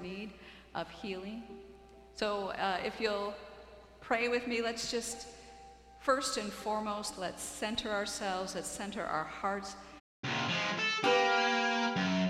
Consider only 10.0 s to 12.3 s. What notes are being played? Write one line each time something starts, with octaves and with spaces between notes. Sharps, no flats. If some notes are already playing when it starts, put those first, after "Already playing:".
C#2 A#2
F3 G#3
A4
A#3 G4 B4
F#2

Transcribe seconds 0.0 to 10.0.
need of healing? So uh, if you'll pray with me, let's just first and foremost, let's center ourselves, let's center our hearts